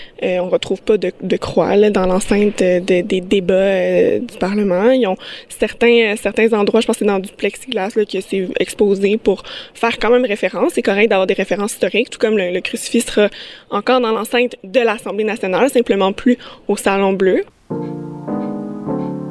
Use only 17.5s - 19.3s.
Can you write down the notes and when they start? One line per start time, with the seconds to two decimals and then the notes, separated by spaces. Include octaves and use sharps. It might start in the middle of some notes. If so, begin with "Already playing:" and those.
17.70 D3 F3 A#3
18.28 D#3 G#3 B3 D4
18.86 D3 F#3 A3 C4